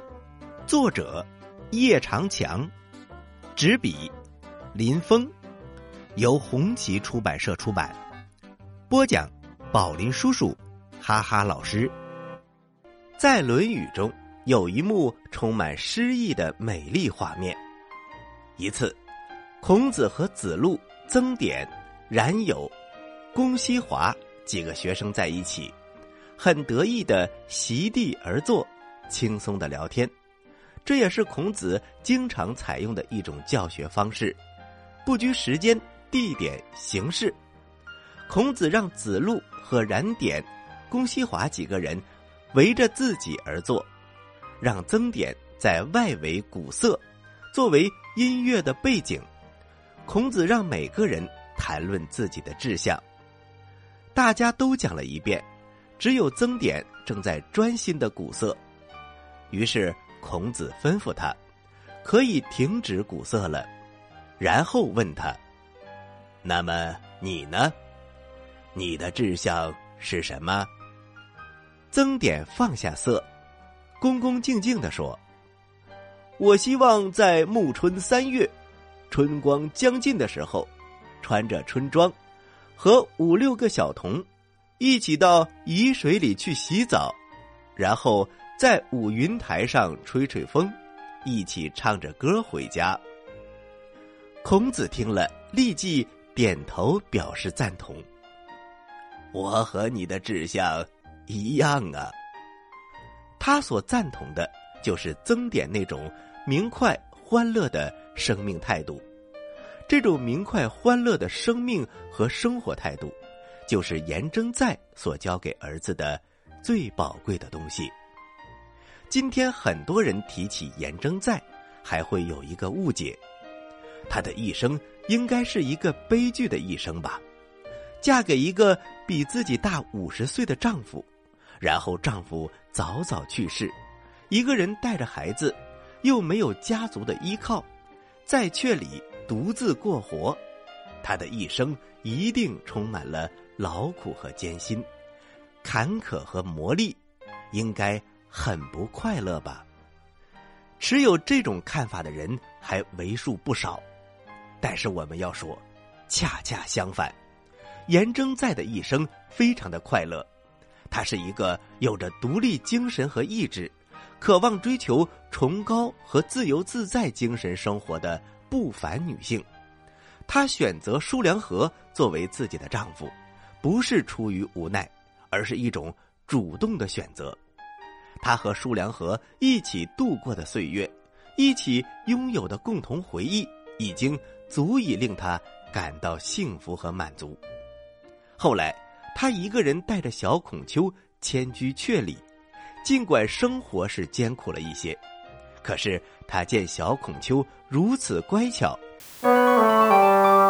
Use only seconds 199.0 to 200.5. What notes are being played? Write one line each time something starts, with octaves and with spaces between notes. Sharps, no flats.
B3 C#5
B5
C#6
A3 C#6
B5
A5
G3 G5
A5
D6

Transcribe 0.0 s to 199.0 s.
作者：叶长强，执笔：林峰，由红旗出版社出版。播讲：宝林叔叔，哈哈老师。在《论语》中。有一幕充满诗意的美丽画面。一次，孔子和子路、曾点、冉有、公西华几个学生在一起，很得意的席地而坐，轻松的聊天。这也是孔子经常采用的一种教学方式，不拘时间、地点、形式。孔子让子路和冉点、公西华几个人围着自己而坐。让曾点在外围鼓瑟，作为音乐的背景。孔子让每个人谈论自己的志向，大家都讲了一遍，只有曾点正在专心的鼓瑟。于是孔子吩咐他，可以停止鼓瑟了，然后问他：“那么你呢？你的志向是什么？”曾点放下瑟。恭恭敬敬的说：“我希望在暮春三月，春光将近的时候，穿着春装，和五六个小童一起到沂水里去洗澡，然后在五云台上吹吹风，一起唱着歌回家。”孔子听了，立即点头表示赞同。我和你的志向一样啊。他所赞同的，就是曾点那种明快欢乐的生命态度。这种明快欢乐的生命和生活态度，就是颜征在所教给儿子的最宝贵的东西。今天很多人提起颜征在，还会有一个误解：他的一生应该是一个悲剧的一生吧？嫁给一个比自己大五十岁的丈夫。然后丈夫早早去世，一个人带着孩子，又没有家族的依靠，在却里独自过活，她的一生一定充满了劳苦和艰辛，坎坷和磨砺，应该很不快乐吧？持有这种看法的人还为数不少，但是我们要说，恰恰相反，颜征在的一生非常的快乐。她是一个有着独立精神和意志，渴望追求崇高和自由自在精神生活的不凡女性。她选择舒良和作为自己的丈夫，不是出于无奈，而是一种主动的选择。她和舒良和一起度过的岁月，一起拥有的共同回忆，已经足以令她感到幸福和满足。后来。他一个人带着小孔丘迁居阙里，尽管生活是艰苦了一些，可是他见小孔丘如此乖巧、